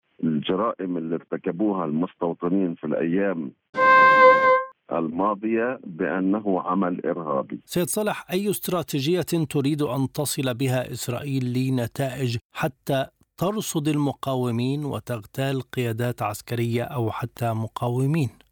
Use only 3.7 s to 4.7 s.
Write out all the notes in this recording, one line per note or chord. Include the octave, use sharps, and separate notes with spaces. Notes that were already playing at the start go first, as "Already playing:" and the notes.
C5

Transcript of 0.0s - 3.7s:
الجرائم اللي ارتكبوها المستوطنين في الأيام